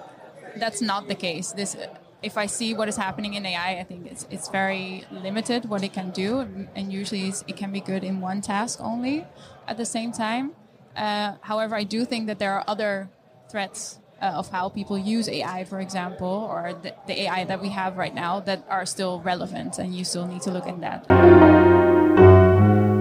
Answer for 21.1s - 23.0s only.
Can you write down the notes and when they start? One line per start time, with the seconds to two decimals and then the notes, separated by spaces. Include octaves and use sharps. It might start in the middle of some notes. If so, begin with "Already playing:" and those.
Already playing: F#2 C4 D#4 F4 F#4
21.23 F4
21.42 D#4
22.17 F#2 F#4
22.55 G#2